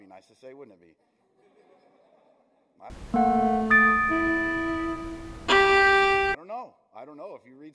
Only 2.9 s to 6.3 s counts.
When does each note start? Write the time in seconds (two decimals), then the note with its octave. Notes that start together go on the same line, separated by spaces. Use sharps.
3.14 A3 A#3 F#5
3.71 D#6 A6 D7
4.10 E4
5.48 G4